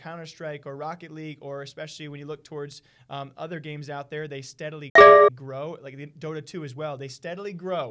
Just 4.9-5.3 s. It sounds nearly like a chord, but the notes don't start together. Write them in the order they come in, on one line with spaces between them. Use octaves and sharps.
E5 G#4 D5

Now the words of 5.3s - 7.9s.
grow. Like the Dota two as well, they steadily grow